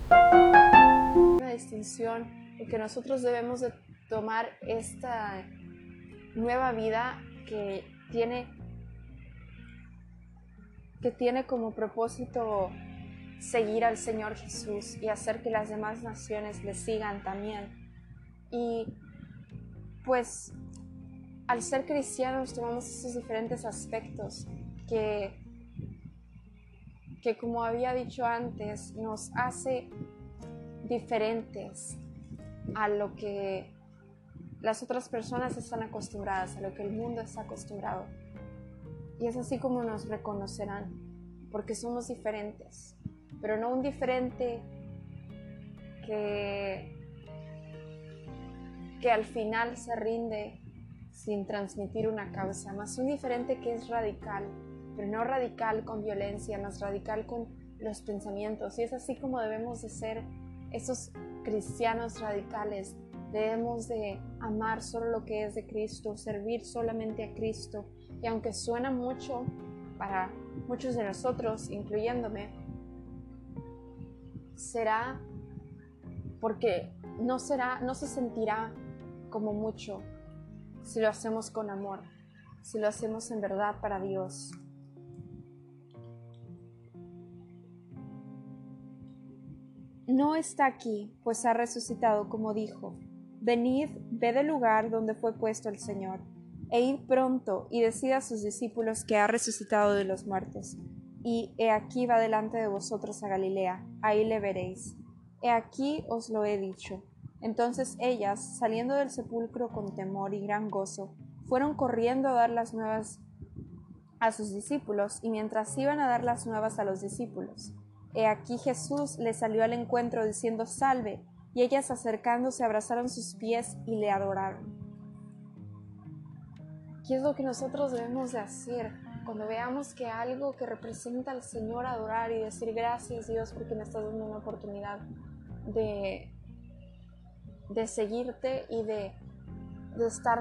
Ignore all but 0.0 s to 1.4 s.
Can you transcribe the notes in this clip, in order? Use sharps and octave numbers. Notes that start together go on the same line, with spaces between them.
F5
F4 F#5
G#5
C4 A5
F4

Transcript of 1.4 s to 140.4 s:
una distinción de que nosotros debemos de tomar esta nueva vida que tiene que tiene como propósito seguir al Señor Jesús y hacer que las demás naciones le sigan también. Y pues al ser cristianos tomamos esos diferentes aspectos que, que como había dicho antes, nos hace diferentes a lo que las otras personas están acostumbradas, a lo que el mundo está acostumbrado. Y es así como nos reconocerán, porque somos diferentes pero no un diferente que, que al final se rinde sin transmitir una causa, más un diferente que es radical, pero no radical con violencia, más radical con los pensamientos. Y es así como debemos de ser esos cristianos radicales. Debemos de amar solo lo que es de Cristo, servir solamente a Cristo. Y aunque suena mucho para muchos de nosotros, incluyéndome, será porque no será, no se sentirá como mucho si lo hacemos con amor, si lo hacemos en verdad para Dios. No está aquí, pues ha resucitado como dijo. Venid, ved el lugar donde fue puesto el Señor, e id pronto y decid a sus discípulos que ha resucitado de los muertos y he aquí va delante de vosotros a Galilea, ahí le veréis. He aquí os lo he dicho. Entonces ellas, saliendo del sepulcro con temor y gran gozo, fueron corriendo a dar las nuevas a sus discípulos, y mientras iban a dar las nuevas a los discípulos, he aquí Jesús les salió al encuentro diciendo Salve, y ellas acercándose abrazaron sus pies y le adoraron. ¿Qué es lo que nosotros debemos de hacer? Cuando veamos que algo que representa al Señor adorar y decir gracias Dios porque me estás dando una oportunidad de, de seguirte y de, de estar